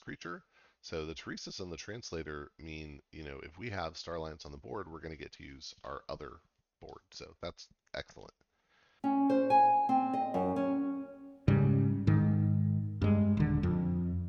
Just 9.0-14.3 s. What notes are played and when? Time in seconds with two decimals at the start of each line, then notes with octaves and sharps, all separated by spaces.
9.04 C#4
9.29 C5
9.50 G#5
9.89 C4
10.13 D#5
10.34 F#2
10.56 C#4
11.48 G#2 C#3 G3
12.07 G#2 D#3
13.02 G2 G#3
13.37 D#1 D3
13.63 F2